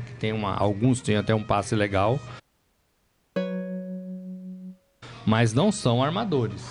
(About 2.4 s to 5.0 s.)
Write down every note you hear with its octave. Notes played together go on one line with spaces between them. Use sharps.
F#3 B4 C#5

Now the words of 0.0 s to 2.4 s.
Que tem uma, alguns têm até um passe legal